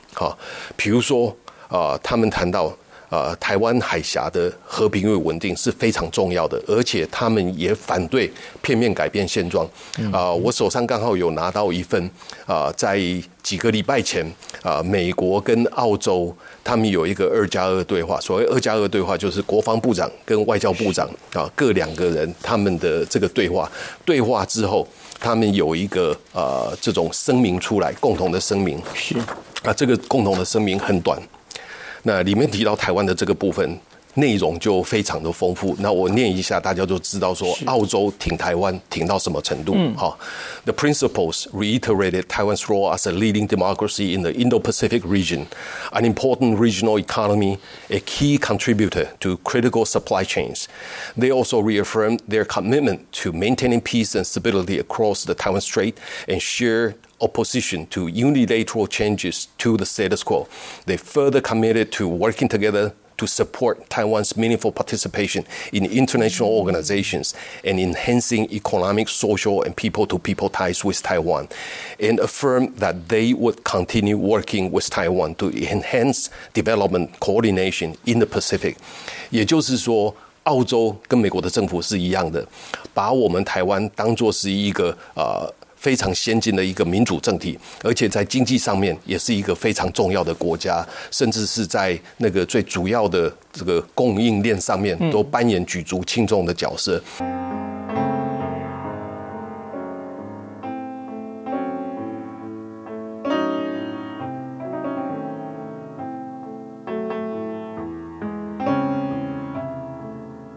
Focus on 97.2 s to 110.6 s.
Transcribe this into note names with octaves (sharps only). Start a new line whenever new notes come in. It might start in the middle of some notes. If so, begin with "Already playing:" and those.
Already playing: F#2 C4
G#3
A3
C#3 C4
F#2
G#2
A3
F#3 C#4
G#2
A2 C4
A3
C4
F#3 C#4
A2
A2
A3
C#4
F#3 D#4
A2
C3 C4
F#3 E4
D#4
C#4
C4
D#3 A3
A3
A2 C4
A3
F#3 A3
A3
A2
E2
G#3
C4
C#3 C#4
E2
C3 E4
A3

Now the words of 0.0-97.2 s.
哈，比如说啊，他们谈到。啊，台湾海峡的和平与稳定是非常重要的，而且他们也反对片面改变现状。啊，我手上刚好有拿到一份啊，在几个礼拜前啊，美国跟澳洲他们有一个二加二对话。所谓二加二对话，就是国防部长跟外交部长啊各两个人他们的这个对话。对话之后，他们有一个啊这种声明出来，共同的声明是啊，这个共同的声明很短。那里面提到台湾的这个部分内容就非常的丰富。那我念一下，大家就知道说澳洲挺台湾挺到什么程度。好，The principles reiterated Taiwan's role as a leading democracy in the Indo-Pacific region, an important regional economy, a key contributor to critical supply chains. They also reaffirmed their commitment to maintaining peace and stability across the Taiwan Strait and share opposition to unilateral changes to the status quo. They further committed to working together to support Taiwan's meaningful participation in international organizations and enhancing economic, social, and people to people ties with Taiwan, and affirmed that they would continue working with Taiwan to enhance development coordination in the Pacific. 也就是说，澳洲跟美国的政府是一样的，把我们台湾当作是一个呃。非常先进的一个民主政体，而且在经济上面也是一个非常重要的国家，甚至是在那个最主要的这个供应链上面都扮演举足轻重的角色。